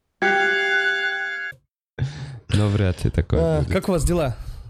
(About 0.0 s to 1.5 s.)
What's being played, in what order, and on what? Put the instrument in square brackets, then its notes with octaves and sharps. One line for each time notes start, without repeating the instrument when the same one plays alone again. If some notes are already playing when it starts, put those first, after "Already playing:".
[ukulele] G4 [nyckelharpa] F5 [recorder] F#6 [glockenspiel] G#6 C#7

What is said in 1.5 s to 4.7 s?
Но вряд ли такое А, как у вас дела?